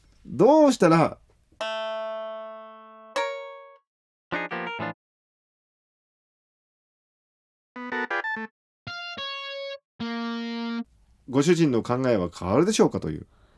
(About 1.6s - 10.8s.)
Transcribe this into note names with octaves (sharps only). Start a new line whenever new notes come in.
A3
A#4 C#5
F3 D4 D#4 G#4
F3 A#3 B3 G4
A#4
A2 E3 F3 D4 F4
B3
B3 F#4 A4 A#4
F4 G#4 B4 D5 G5
A5
A3
F5
C#5
A#3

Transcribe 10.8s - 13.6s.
ご主人の考えは変わるでしょうかという。